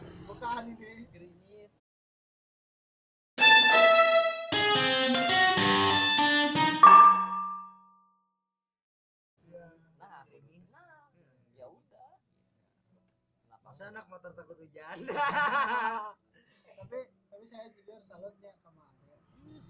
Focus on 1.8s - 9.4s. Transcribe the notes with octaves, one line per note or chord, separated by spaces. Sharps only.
A5
E5
G#4
C4
F5
F#4
G2
A5
D4
D#4
A#5 D6